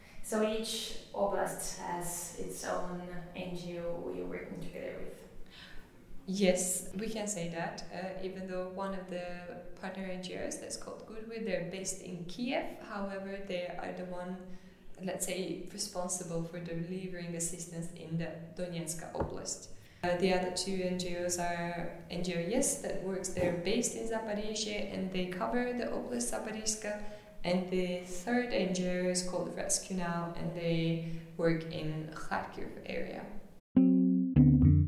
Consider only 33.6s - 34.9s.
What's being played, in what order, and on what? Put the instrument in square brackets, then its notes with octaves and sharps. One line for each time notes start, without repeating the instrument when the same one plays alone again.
[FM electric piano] F#3 [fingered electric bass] C4
[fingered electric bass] D2 B3 C4 [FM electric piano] D3
[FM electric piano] F2 D3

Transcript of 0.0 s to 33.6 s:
So each oblast has its own NGO we are working together with. Yes, we can say that. Uh, even though one of the partner NGOs that's called Goodwill, they're based in Kiev. However, they are the one, let's say, responsible for delivering assistance in the Donetsk Oblast. Uh, the other two NGOs are NGO Yes that works there, based in Zaporizhia, and they cover the Oblast Zaporizhka. And the third NGO is called Rescue Now, and they work in Kharkiv area.